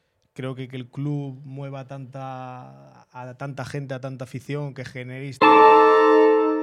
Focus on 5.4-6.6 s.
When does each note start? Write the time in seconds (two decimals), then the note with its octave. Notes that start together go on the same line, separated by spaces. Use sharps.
5.42 D#4 A4 C5 A5 A#5 D6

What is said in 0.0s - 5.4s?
Creo que que el club mueva tanta, a tanta gente, a tanta afición, que generéis